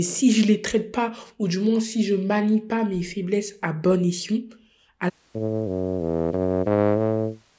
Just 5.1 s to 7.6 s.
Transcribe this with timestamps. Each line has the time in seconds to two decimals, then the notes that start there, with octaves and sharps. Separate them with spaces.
5.35 A2
5.67 F#2
6.00 E2
6.33 F#2
6.66 G#2
6.98 A2